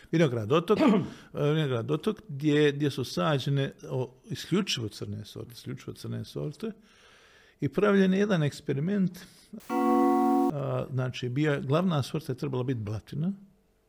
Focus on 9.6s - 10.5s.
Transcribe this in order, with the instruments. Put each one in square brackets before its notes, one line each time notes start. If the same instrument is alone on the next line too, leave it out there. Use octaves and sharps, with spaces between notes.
[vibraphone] A#3 C#4 F4 B4 F#5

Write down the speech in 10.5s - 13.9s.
znači bio, glavna sorta je trebala biti blatina,